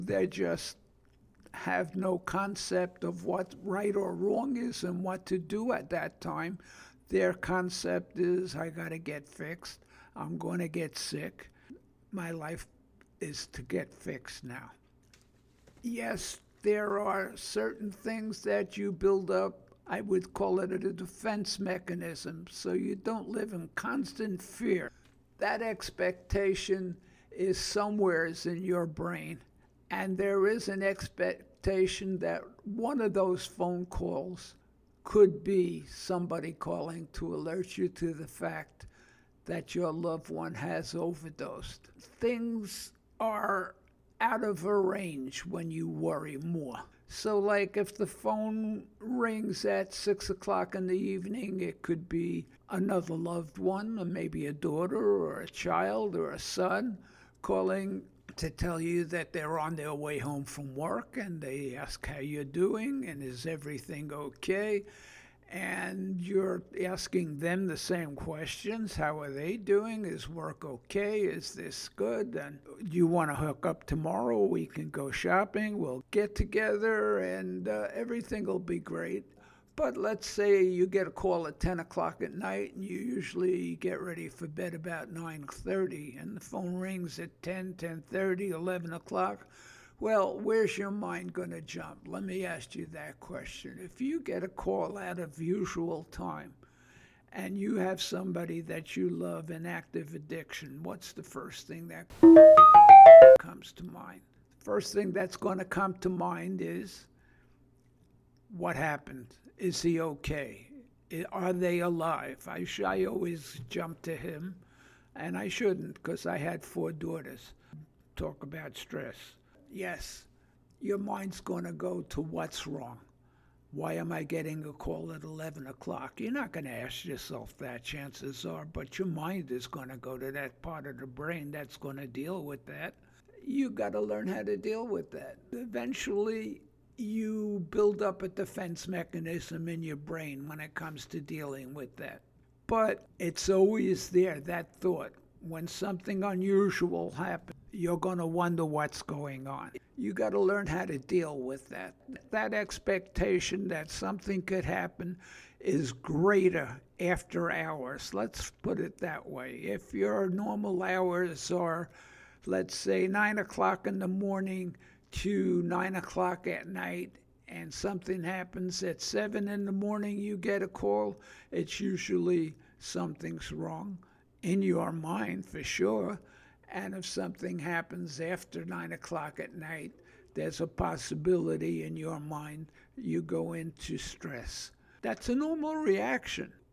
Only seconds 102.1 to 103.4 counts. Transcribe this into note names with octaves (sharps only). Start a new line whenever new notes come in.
E4
D#5
D#6
G#5
G5
E5
C5